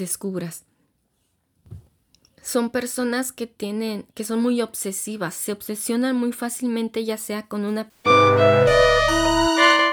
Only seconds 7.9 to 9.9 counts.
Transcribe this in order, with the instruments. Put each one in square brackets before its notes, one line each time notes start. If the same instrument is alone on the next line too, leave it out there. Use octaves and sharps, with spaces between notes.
[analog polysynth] G#2 C3 [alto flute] B4 [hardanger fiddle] D6
[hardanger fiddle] E5
[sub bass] D1 [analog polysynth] D5 [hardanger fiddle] D#5
[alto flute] E4 [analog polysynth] A#5 F#6
[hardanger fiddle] D5 C6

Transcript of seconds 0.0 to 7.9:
descubras. Son personas que tienen, que son muy obsesivas, se obsesionan muy fácilmente ya sea con una